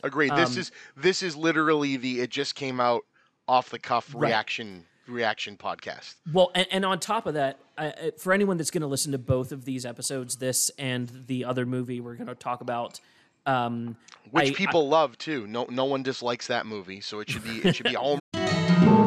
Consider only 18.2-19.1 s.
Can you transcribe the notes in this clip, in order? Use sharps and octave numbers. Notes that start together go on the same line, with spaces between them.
E4 F#4
E3 A4 D#5
E2 F3 D#4
A#2 D#3 G#3 A3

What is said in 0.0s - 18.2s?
Agreed. this Um, is this is literally the it just came out off the cuff Right. reaction reaction podcast. Well, and, and on top of that, I, I- for anyone that's going to listen to both of these episodes, this and the other movie we're going to talk about, um, Which I- people love too. No no one dislikes that movie, so it should be it should be a home